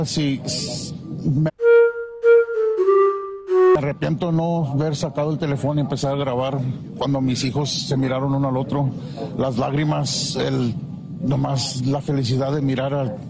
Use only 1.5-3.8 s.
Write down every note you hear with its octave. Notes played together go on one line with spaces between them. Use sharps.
A#4
A#4
A4
F#4
G4
F#4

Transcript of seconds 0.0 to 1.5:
sí, me